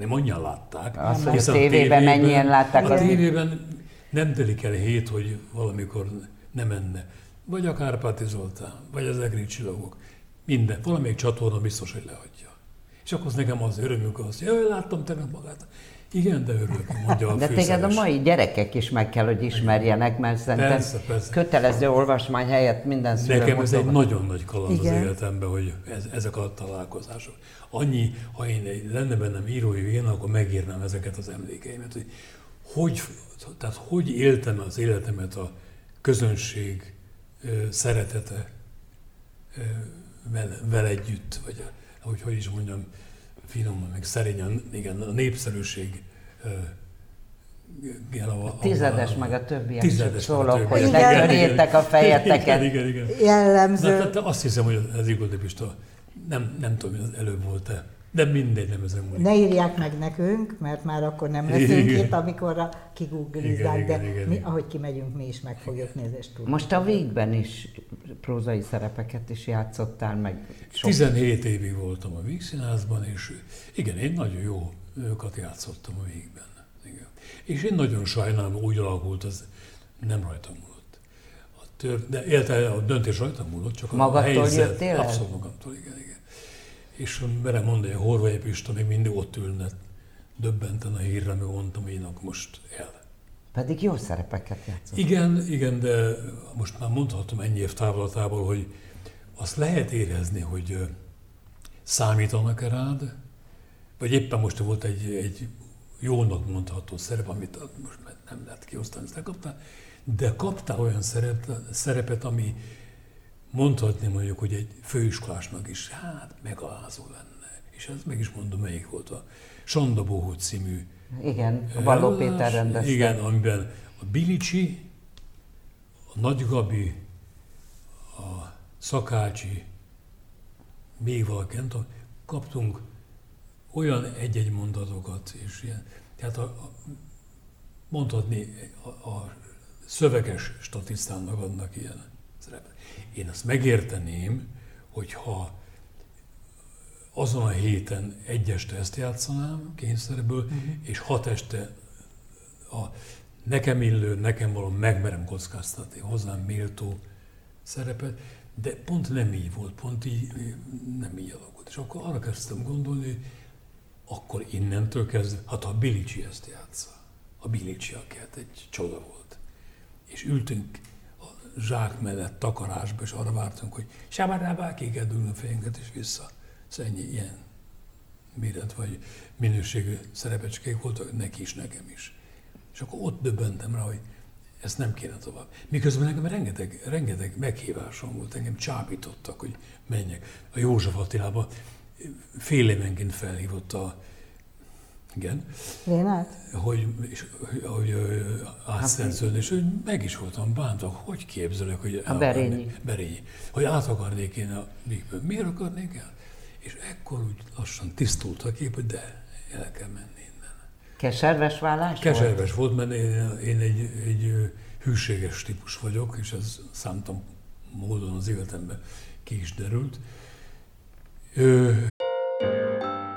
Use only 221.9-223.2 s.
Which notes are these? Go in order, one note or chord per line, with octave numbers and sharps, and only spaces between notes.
A#4 C5 F5 A#5
A1 G#3 A#3 C5
G2 G5 E6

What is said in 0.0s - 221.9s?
Nem annyian látták. Azt, hogy a tévében mennyien látták. A tévében nem telik el hét, hogy valamikor nem menne. Vagy a Kárpáti Zoltán, vagy az Egri Csillagok. Minden. Valamelyik csatorna biztos, hogy leadja. És akkor az nekem az örömünk az, hogy jaj, láttam tegnap magát. Igen, de örülök, mondja a De téged a mai gyerekek is meg kell, hogy ismerjenek, mert szerintem persze, persze. kötelező olvasmány helyett minden szülő Nekem ez egy nagyon nagy kaland Igen. az életemben, hogy ez, ezek a találkozások. Annyi, ha én lenne bennem írói vén, akkor megírnám ezeket az emlékeimet, hogy hogy, tehát hogy éltem az életemet a közönség szeretete vele, vele együtt, vagy ahogy hogy is mondjam, finoman, meg szerényen, igen, a népszerűség igen, a, a tizedes, a, meg a többiek tizedes szólok, hogy ne a fejeteket. Igen, igen, igen. Jellemző. Na, tehát azt hiszem, hogy az Igor Pista, nem, nem tudom, hogy előbb volt-e, de mindegy, nem ezen múlik. Ne írják meg nekünk, mert már akkor nem leszünk igen. itt, amikor kigooglizzák, de igen, mi, ahogy kimegyünk, mi is meg fogjuk nézni, és tudjuk. Most a végben is prózai szerepeket is játszottál meg. Sok... 17 évig voltam a Vígszínházban, és igen, én nagyon jó őket játszottam a végben. Igen. És én nagyon sajnálom, úgy alakult, az nem rajtam múlott. A tör, de érte, a döntés rajtam múlott, csak Magadtól a helyzet. Jöttél abszolút magamtól, igen, igen. És merem mondani, hogy Horvai Pista még mindig ott ülne, döbbenten a hírre, meg mondtam, hogy én akkor most el. Pedig jó szerepeket játszott. Igen, igen, de most már mondhatom ennyi év távlatából, hogy azt lehet érezni, hogy számítanak-e rád, vagy éppen most volt egy, egy jónak mondható szerep, amit most nem lehet kiosztani, ezt de kaptál olyan szerep, szerepet, ami mondhatni mondjuk, hogy egy főiskolásnak is, hát megalázó lenne. És ez meg is mondom, melyik volt a Sanda Bohó című. Igen, a Balló Péter rendezte. Igen, amiben a Bilicsi, a Nagy Gabi, a Szakácsi, még valaki, nem tudom, kaptunk olyan egy-egy mondatokat, és ilyen, tehát a, a, mondhatni a, a szöveges statisztának adnak ilyen szerepet. Én azt megérteném, hogyha azon a héten egy este ezt játszanám kényszerből, uh-huh. és hat este a nekem illő, nekem való megmerem kockáztatni hozzám méltó szerepet, de pont nem így volt, pont így nem így alakult. És akkor arra kezdtem gondolni, hogy akkor innentől kezdve, hát a Bilicsi ezt játsza. A Bilicsi, aki hát egy csoda volt. És ültünk zsák mellett takarásba, és arra vártunk, hogy sábárábá ki kell a fejünket, és vissza. Ennyi ilyen méret vagy minőségű szerepecskék voltak neki is, nekem is. És akkor ott döbbentem rá, hogy ezt nem kéne tovább. Miközben nekem rengeteg, rengeteg meghívásom volt, engem csábítottak, hogy menjek. A József Attilában fél évenként felhívott a igen. Lénát? Hogy, és, hogy átszerződni, és hogy meg is voltam bántva, hogy képzelek, hogy a Berényi. Berényi. Hogy át akarnék én a Miért akarnék el? És ekkor úgy lassan tisztult a kép, hogy de el kell menni innen. Keserves vállás Keserves volt, volt mert én, én egy, egy hűséges típus vagyok, és ez számtam módon az életemben ki is derült. Ö,